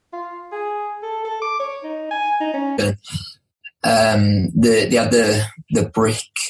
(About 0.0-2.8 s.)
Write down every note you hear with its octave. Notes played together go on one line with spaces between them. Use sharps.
F4
G#4
A4
A4
D6
C#5
D#4
G#5
D#4
C#4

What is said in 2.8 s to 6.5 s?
and um, the they had the the brick